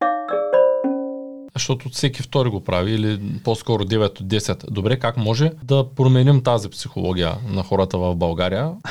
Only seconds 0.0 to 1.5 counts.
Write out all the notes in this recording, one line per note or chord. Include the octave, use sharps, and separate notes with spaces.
D#4 C#5 E5 F5 D6
G#4 D5 E6
C5 D5 B5
C#4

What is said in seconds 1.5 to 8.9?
Защото всеки втори го прави или по-скоро 9 от 10. Добре, как може да променим тази психология на хората в България?